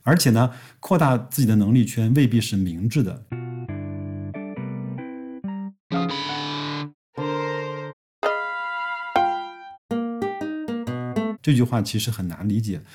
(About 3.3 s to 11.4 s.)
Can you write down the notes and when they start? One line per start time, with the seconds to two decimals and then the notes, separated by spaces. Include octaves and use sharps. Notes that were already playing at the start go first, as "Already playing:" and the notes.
3.32 B2 F4 F#4
3.68 G2 D3 D4 E4
4.34 G3 D4 A4 D5 E5
4.56 C3 G3 A3 B3 A#4 B4
4.98 C4 E4 B4 G5
5.44 G3 A#5
5.92 C#3 F3 F5 D#6
6.10 D3 B5
6.29 F#5
7.17 D3 A#4 C5
8.23 G#4 D5 D#5 F5 B5
9.16 F4 G5
9.91 A#3
10.22 G4
10.41 D#4
10.68 A#3
10.87 B2
11.16 A3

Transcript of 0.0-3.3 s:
而且呢，扩大自己的能力圈未必是明智的。